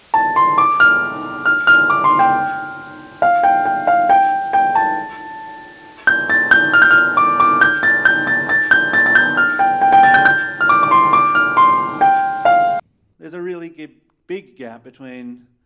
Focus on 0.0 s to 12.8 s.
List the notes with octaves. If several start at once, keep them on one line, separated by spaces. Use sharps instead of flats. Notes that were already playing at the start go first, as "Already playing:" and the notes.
A5
C6
D6
F6
F6
F6
D6
C6
G5
F5
G5
G5
F5
G5
G5
A5
G6
A6
G6
F6
G6
F6
D6
D6
G6
A6
G6
A6
A6
G6
A6
A6
G6
F6
G5
G5
G5
A6
G6
G6
F6
D6
D6
C6
D6
F6
C6
G5
F5